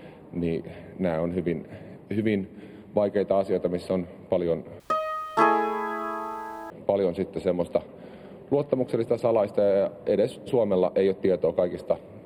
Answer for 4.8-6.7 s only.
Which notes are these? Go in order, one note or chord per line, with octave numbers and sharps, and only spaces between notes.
D#5
A3 E4 G#4 G#5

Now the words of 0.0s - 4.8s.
niin nämä on hyvin, hyvin vaikeita asioita, missä on paljon,